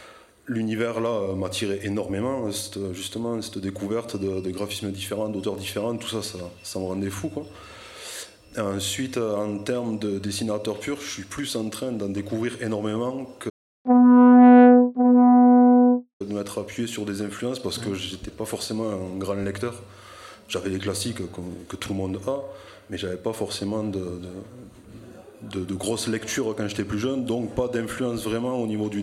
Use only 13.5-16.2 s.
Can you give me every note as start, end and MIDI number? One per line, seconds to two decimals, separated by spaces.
13.88 14.84 59
14.97 15.94 59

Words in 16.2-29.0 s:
de m'être appuyé sur des influences parce que j'étais pas forcément un grand lecteur. J'avais des classiques que tout le monde a, mais j'avais pas forcément de, de, de grosses lectures quand j'étais plus jeune, donc pas d'influence vraiment au niveau du